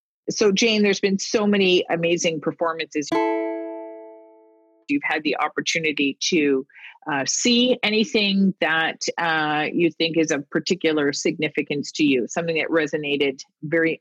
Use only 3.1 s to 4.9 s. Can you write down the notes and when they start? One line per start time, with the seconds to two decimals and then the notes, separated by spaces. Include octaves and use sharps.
3.12 E4 A4